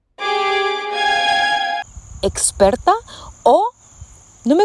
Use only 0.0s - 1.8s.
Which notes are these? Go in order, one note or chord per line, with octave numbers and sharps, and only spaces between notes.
G4 G#4 D6
F5 G5 G#5 G#6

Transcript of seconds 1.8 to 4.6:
experta o no me